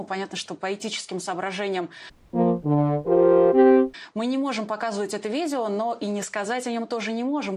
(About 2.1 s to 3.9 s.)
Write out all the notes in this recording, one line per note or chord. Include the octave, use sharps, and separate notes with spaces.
F3 A#3
D3
F3 F4 G4 A#4 C5
C4 G4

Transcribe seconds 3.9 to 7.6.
мы не можем показывать это видео, но и не сказать о нем тоже не можем.